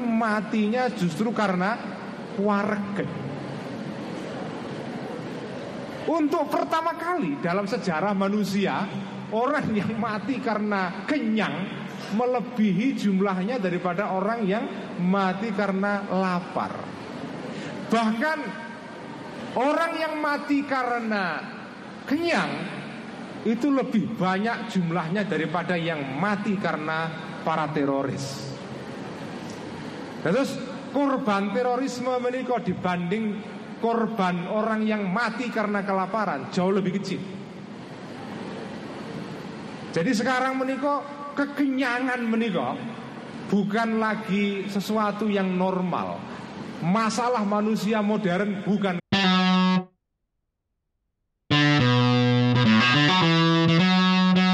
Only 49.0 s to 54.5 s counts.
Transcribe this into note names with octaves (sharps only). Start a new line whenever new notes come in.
G3
F#3
D3
B2
B2
A2
B2
D3
F#3
E3
E3
F#3
F#3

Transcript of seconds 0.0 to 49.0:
matinya justru karena warget. Untuk pertama kali dalam sejarah manusia, orang yang mati karena kenyang melebihi jumlahnya daripada orang yang mati karena lapar. Bahkan Orang yang mati karena kenyang itu lebih banyak jumlahnya daripada yang mati karena para teroris. Terus korban terorisme menikah dibanding korban orang yang mati karena kelaparan jauh lebih kecil. Jadi sekarang menikah kekenyangan menikah bukan lagi sesuatu yang normal, Masalah manusia modern bukan